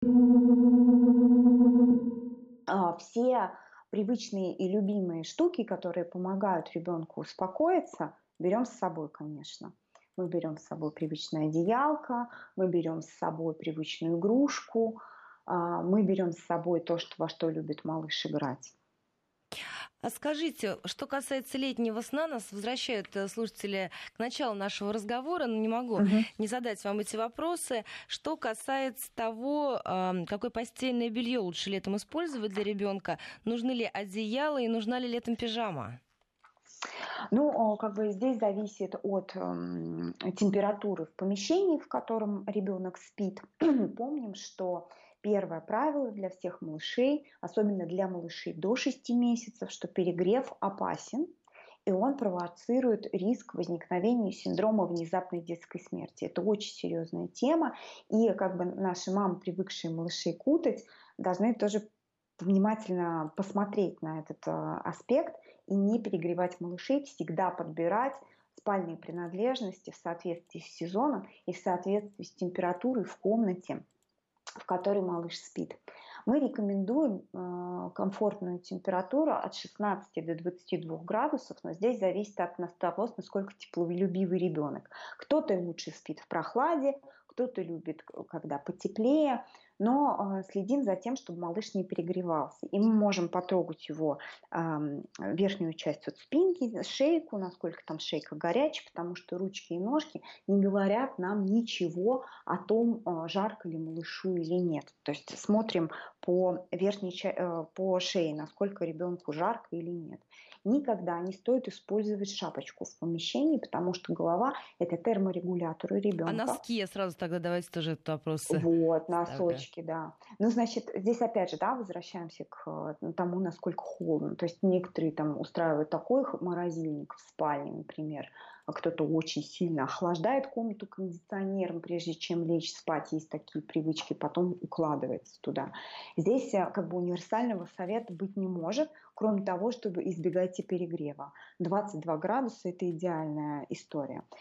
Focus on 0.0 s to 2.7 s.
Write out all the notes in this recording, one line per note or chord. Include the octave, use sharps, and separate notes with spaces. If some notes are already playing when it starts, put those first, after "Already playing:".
A#3 B3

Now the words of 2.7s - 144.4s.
А, все привычные и любимые штуки, которые помогают ребенку успокоиться, берем с собой, конечно. Мы берем с собой привычное одеялко, мы берем с собой привычную игрушку, а, мы берем с собой то, что, во что любит малыш играть. А скажите, что касается летнего сна, нас возвращают э, слушатели к началу нашего разговора, но не могу угу. не задать вам эти вопросы. Что касается того, какое постельное белье лучше летом использовать для ребенка, нужны ли одеяла и нужна ли летом пижама? Ну, как бы здесь зависит от э, температуры в помещении, в котором ребенок спит. Помним, что первое правило для всех малышей, особенно для малышей до 6 месяцев, что перегрев опасен, и он провоцирует риск возникновения синдрома внезапной детской смерти. Это очень серьезная тема, и как бы наши мамы, привыкшие малышей кутать, должны тоже внимательно посмотреть на этот э, аспект и не перегревать малышей, всегда подбирать спальные принадлежности в соответствии с сезоном и в соответствии с температурой в комнате, в которой малыш спит. Мы рекомендуем э, комфортную температуру от 16 до 22 градусов, но здесь зависит от того, насколько теплолюбивый ребенок. Кто-то лучше спит в прохладе, кто-то любит, когда потеплее, но э, следим за тем, чтобы малыш не перегревался. И мы можем потрогать его верхнюю часть от спинки, шейку, насколько там шейка горячая, потому что ручки и ножки не говорят нам ничего о том, э, жарко ли малышу или нет. То есть смотрим по верхней э, по шее, насколько ребенку жарко или нет. Никогда не стоит использовать шапочку в помещении, потому что голова это терморегулятор у ребенка. А носки сразу тогда давайте тоже этот вопрос. Вот, носочки, да. Ну, значит, здесь опять же, да, возвращаемся к э, тому, насколько холодно. То есть некоторые там устраивают такой морозильник в спальне, например, а кто-то очень сильно охлаждает комнату кондиционером, прежде чем лечь спать. Есть такие привычки, потом укладывается туда. Здесь э, как бы универсального совета быть не может, кроме того, чтобы избегать перегрева. 22 градуса– это идеальная история.